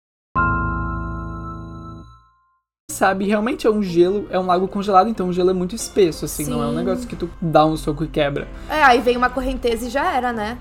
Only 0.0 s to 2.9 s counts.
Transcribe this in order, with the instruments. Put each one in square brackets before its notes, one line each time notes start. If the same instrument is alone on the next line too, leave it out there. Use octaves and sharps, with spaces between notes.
[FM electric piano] A#1 E6 [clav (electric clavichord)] E2 A2 [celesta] C6 F6